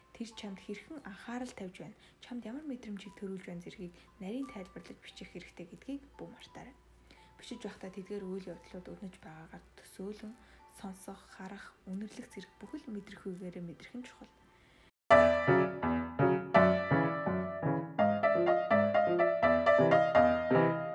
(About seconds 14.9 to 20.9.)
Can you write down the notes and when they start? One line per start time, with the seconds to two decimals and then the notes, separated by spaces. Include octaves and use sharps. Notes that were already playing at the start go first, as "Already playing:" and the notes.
15.10 E2 D5 E5
15.47 C#3 F#3
15.82 E2
16.19 C#3 F#3
16.54 F#2 D5 E5
16.91 C#3 E3
17.26 F#2
17.62 C#3 E3
17.98 G#2 D#5 F5
18.23 D5 E5
18.35 F3
18.46 D#5 F5
18.70 G#2 D5 E5
18.94 D#5 F5
19.07 F3
19.19 D5 E5
19.42 E2 D5 E5
19.66 D5 E5
19.78 C3 E3
19.91 D#5 F5
20.15 E2 D#5 F5
20.50 C3 E3